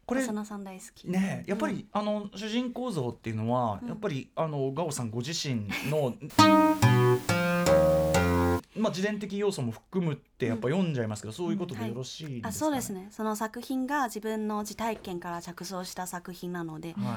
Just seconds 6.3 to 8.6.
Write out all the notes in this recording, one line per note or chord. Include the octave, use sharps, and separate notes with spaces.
D#4
B2
F3
D#2
F2